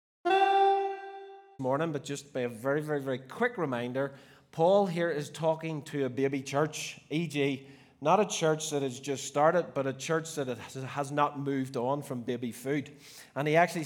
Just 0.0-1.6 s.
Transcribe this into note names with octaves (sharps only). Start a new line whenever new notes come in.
F4
G4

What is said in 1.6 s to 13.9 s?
morning, but just by a very, very, very quick reminder, Paul here is talking to a baby church, e.g., not a church that has just started, but a church that has not moved on from baby food. And he actually